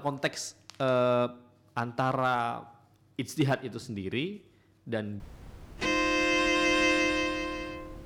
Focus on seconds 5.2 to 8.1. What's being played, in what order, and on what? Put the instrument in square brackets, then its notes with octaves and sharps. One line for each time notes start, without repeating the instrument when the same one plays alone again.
[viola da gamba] D#4 F4 C5